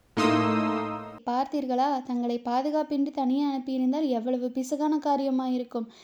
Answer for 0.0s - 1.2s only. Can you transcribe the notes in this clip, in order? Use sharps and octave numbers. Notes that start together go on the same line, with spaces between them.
A2 A#3 D#4 C6 D#6 E6